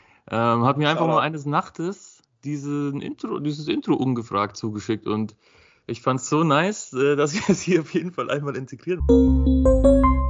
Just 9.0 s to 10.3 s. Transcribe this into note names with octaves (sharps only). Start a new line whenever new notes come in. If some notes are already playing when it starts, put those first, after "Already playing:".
Already playing: C#2
C4 A#4
C#2
C4
G#1 C5
C4 C#5
C2 C6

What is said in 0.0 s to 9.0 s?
ähm, hat mir einfach mal eines Nachtes diesen Intro, dieses Intro ungefragt zugeschickt und ich fand es so nice, äh, dass wir es hier auf jeden Fall einmal integrieren